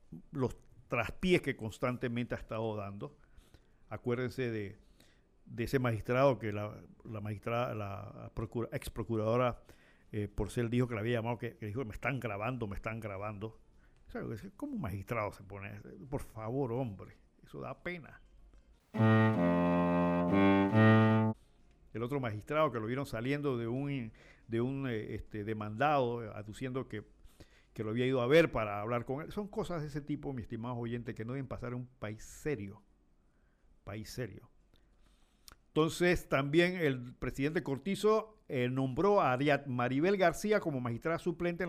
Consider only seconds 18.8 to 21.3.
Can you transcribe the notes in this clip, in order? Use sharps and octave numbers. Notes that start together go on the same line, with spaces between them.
A2
F2
G2
A2